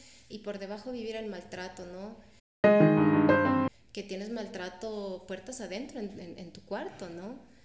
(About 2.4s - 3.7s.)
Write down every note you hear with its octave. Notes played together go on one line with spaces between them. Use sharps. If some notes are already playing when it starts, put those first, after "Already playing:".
G#3 D#5
D#3
G2
G2
G2 C5
C4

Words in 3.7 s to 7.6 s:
Que tienes maltrato puertas adentro en, en, en tu cuarto, ¿no?